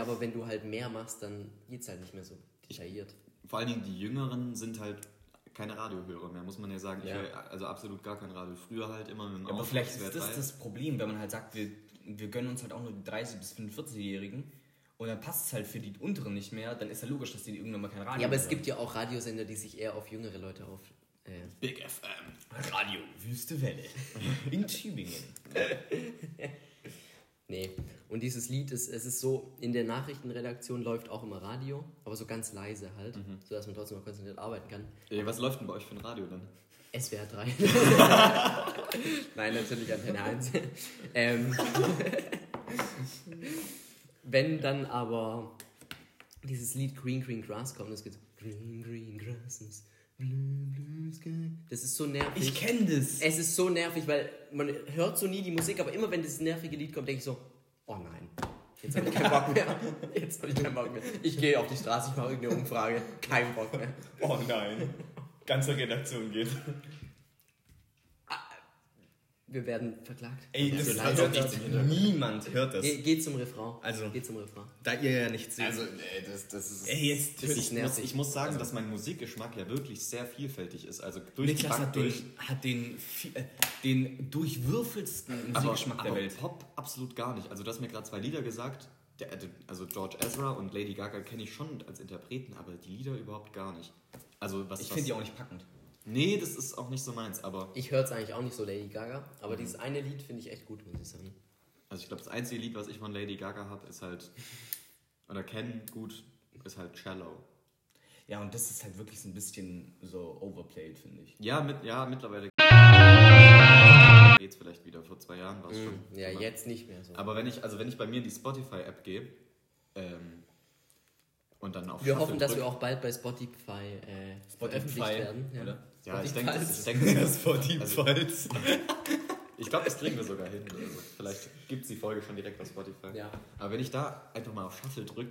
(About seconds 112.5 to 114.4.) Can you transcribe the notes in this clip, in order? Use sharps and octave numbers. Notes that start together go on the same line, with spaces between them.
D#4
A#2 F#4
G2 F#4
D#4
A2
C4
A#2
C3 A#3
A2
D3
C3
A#2
A2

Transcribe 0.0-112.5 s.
aber wenn du halt mehr machst, dann geht es halt nicht mehr so detailliert. Vor allen Dingen die Jüngeren sind halt keine Radiohörer mehr, muss man ja sagen. Ich Ja. höre also absolut gar kein Radio. Früher halt immer mit dem Ja, aber Auto, vielleicht SWR ist das 3. das Problem, wenn man halt sagt, wir, wir gönnen uns halt auch nur die 30- bis 45-Jährigen und dann passt es halt für die Unteren nicht mehr, dann ist ja logisch, dass die irgendwann mal kein Radio Ja, aber es hören. gibt ja auch Radiosender, die sich eher auf jüngere Leute auf. Äh, Big FM. Radio, Wüste Welle in Tübingen. nee. Und dieses Lied ist, es ist so, in der Nachrichtenredaktion läuft auch immer Radio, aber so ganz leise halt, sodass man trotzdem noch konzentriert arbeiten kann. Ey, was läuft denn bei euch für ein Radio dann? SWR 3. Nein, natürlich Antenne 1. ähm, wenn dann aber dieses Lied Green Green Grass kommt, das geht so, Green Green Blue Sky. Das ist so nervig. Ich kenne das. es ist so nervig, weil man hört so nie die Musik, aber immer wenn dieses nervige Lied kommt, denke ich so, oh nein. Jetzt habe ich keinen Bock mehr. Jetzt habe ich keinen Bock mehr. Ich gehe auf die Straße, ich mache irgendeine Umfrage. Kein Bock mehr. Oh nein. Ganze Redaktion geht. Wir werden verklagt. Ey, So das hört. nicht. Niemand hört das. Ge geht zum Refrain. Also- Geht zum Refrain. Da ihr ja nichts seht. Also, ey, das, das ist. Ey, jetzt das ist ich, muss, ich muss sagen, dass mein Musikgeschmack ja wirklich sehr vielfältig ist. Also durch die Niklas Bank hat durch. den, hat den, äh, den durchwürfelsten Aber, Musikgeschmack der aber Welt. Pop absolut gar nicht. Also du hast mir gerade zwei Lieder gesagt. Der, der- also George Ezra und Lady Gaga kenne ich schon als Interpreten, aber die Lieder überhaupt gar nicht. Also was Ich finde die auch nicht packend. Nee, das ist auch nicht so meins, aber Ich höre es eigentlich auch nicht so Lady Gaga, aber Mhm. dieses eine Lied finde ich echt gut, muss ich sagen. also ich glaube, das einzige Lied, was ich von Lady Gaga habe, ist halt oder kenne gut, ist halt Shallow. Ja, und das ist halt wirklich so ein bisschen so overplayed, finde ich. Ja, mit, ja, mittlerweile